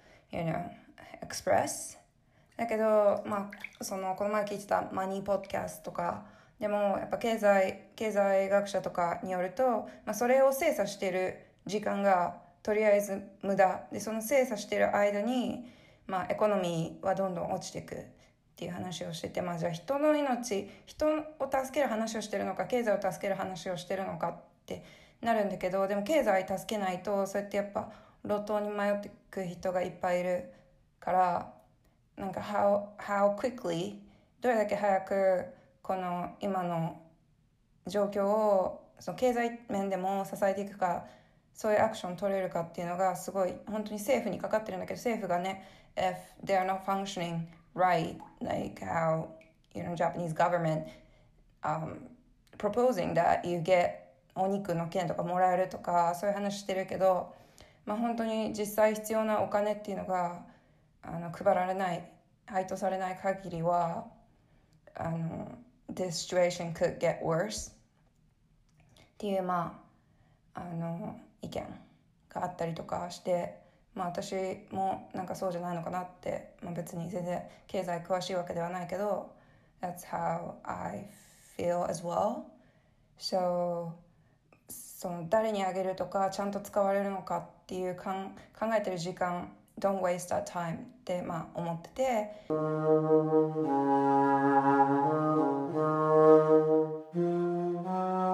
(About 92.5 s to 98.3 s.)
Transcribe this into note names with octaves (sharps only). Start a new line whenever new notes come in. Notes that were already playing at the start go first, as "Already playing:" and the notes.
Already playing: D#3
C#3
D#3
C#3
F3
D#3
F3
F#3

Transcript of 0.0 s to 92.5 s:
you know, express. だけど、まあ、その、この前聞いてたマニーポッドキャストとか、でも、やっぱ経済、経済学者とかによると、まあ、それを精査してる時間が、とりあえず無駄。で、その精査してる間に、まあ、エコノミーはどんどん落ちていくっていう話をしてて、まあ、じゃあ人の命、人を助ける話をしてるのか、経済を助ける話をしてるのかってなるんだけど、でも経済助けないと、そうやってやっぱ、路頭に迷ってく人がいっぱいいるから なんか how, how quickly どれだけ早くこの今の状況をその経済面でも支えていくか そういうアクション取れるかっていうのがすごい本当に政府にかかってるんだけど政府がね if they are not functioning right like how you know Japanese government um, proposing that you get お肉の券とかもらえるとかそういう話してるけどまあ、本当に実際必要なお金っていうのがあの配られない配当されない限りはあの This situation could get worse っていうま ああの意見があったりとかしてまあ私もなんかそうじゃないのかなって、まあ、別に全然経済詳しいわけではないけど That's how I feel as well. So その誰にあげるとかちゃんと使われるのかっていうかん考えてる時間 don't waste that time ってまあ思ってて